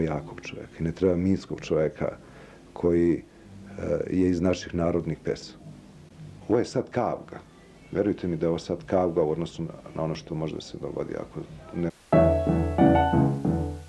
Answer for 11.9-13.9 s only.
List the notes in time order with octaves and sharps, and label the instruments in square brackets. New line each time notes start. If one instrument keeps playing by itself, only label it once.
[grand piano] E2 D3 C#5 E5
E2 D3
E2 C#3 E3 D5 F#5
F#5 A5
C#2 C#3 E3
E2 D3